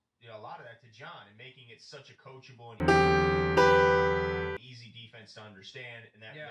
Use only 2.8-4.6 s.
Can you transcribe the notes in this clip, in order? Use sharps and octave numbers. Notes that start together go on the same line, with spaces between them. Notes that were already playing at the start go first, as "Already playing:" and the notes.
Already playing: E2 D3 F#3 C4
G4
G4 B4